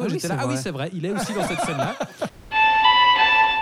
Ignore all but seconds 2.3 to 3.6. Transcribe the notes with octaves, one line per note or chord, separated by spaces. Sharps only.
A5
B5
A5